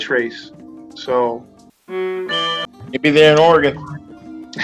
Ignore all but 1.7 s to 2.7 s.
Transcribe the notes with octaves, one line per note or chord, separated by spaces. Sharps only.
F#3
E3 D5 A6 F#7 G7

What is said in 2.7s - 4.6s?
maybe they're in Oregon.